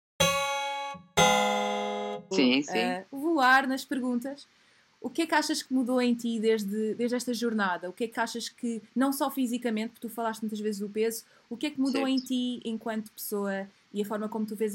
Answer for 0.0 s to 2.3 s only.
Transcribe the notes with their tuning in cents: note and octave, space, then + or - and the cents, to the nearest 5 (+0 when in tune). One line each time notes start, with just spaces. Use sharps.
C#4 +20 C#5 +0
G#3 -5 B3 +45 F5 +0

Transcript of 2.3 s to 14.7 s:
sim, sim. Uh, voar nas perguntas. O que é que achas que mudou em ti desde, desde esta jornada? O que é que achas que, não só fisicamente, porque tu falaste muitas vezes do peso, o que é que mudou certo. em ti enquanto pessoa e a forma como tu vês